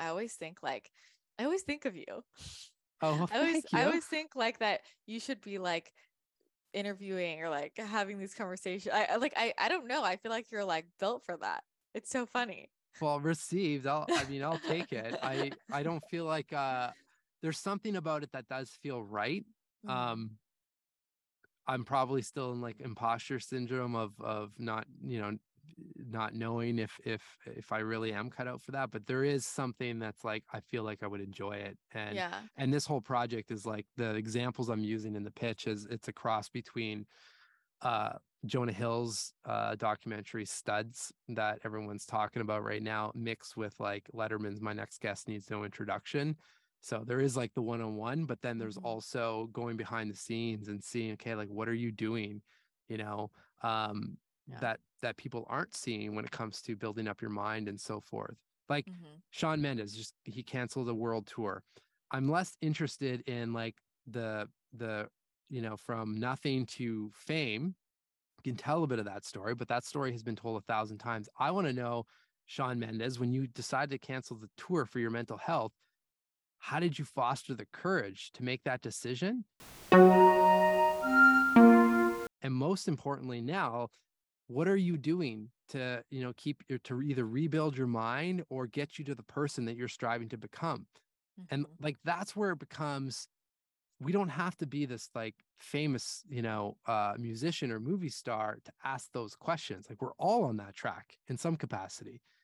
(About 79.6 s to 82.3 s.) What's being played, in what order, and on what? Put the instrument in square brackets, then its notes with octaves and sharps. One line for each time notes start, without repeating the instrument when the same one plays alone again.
[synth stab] F#3 F#4
[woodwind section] D#5 A#5
C4 F6
[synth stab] A#3 [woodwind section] F4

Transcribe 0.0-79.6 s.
I always think like, I always think of you. oh well, I always, you. I always think like that you should be like interviewing or like having these conversations. I I- like, I, I don't know. I feel like you're like built for that. It's so funny. well received i'll i mean i'll take it i i don't feel like uh there's something about it that does feel right Mhm. um i'm probably still in like imposter syndrome of of not you know not knowing if if if i really am cut out for that but there is something that's like i feel like i would enjoy it and yeah. and this whole project is like the examples i'm using in the pitch is it's a cross between uh jonah hill's uh documentary Stutz that everyone's talking about right now mixed with like letterman's my next guest needs no introduction so there is like the one-on-one but then there's Mhm. also going behind the scenes and seeing okay like what are you doing you know um Yeah. that that people aren't seeing when it comes to building up your mind and so forth. Like Mhm. Shawn Mendes just he canceled a world tour. I'm less interested in like the the you know from nothing to fame. You can tell a bit of that story, but that story has been told a thousand times. I want to know, Shawn Mendes, when you decided to cancel the tour for your mental health, how did you foster the courage to make that decision?